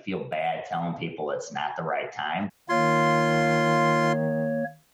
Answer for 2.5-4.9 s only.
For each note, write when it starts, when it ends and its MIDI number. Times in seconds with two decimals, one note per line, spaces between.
2.69 4.79 51
2.69 4.64 58
2.69 4.12 65
2.69 4.64 73
2.69 4.12 84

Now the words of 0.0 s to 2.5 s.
feel bad telling people it's not the right time